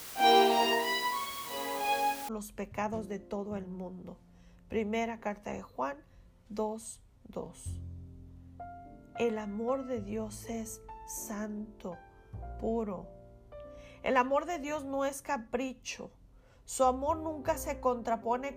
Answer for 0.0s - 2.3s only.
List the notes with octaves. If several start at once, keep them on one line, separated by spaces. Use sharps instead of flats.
A#3 E4 G4 G5
A#5
B5
C#6
A#3 C#4 G#4 B5
G#5